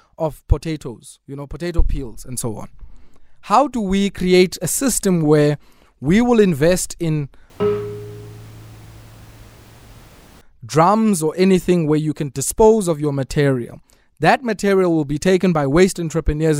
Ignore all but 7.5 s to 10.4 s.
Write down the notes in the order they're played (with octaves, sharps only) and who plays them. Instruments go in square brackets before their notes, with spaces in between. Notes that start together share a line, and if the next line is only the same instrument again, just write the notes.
[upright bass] A1 D#4 [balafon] G#4